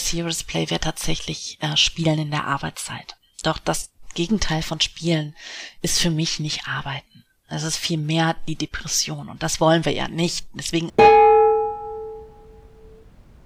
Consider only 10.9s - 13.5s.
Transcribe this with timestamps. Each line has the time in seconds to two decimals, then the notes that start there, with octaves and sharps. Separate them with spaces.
10.98 A4 G#5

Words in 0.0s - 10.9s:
Serious Play wäre tatsächlich äh, Spielen in der Arbeitszeit. Doch das Gegenteil von Spielen ist für mich nicht Arbeiten. Es ist viel mehr die Depression und das wollen wir ja nicht. Deswegen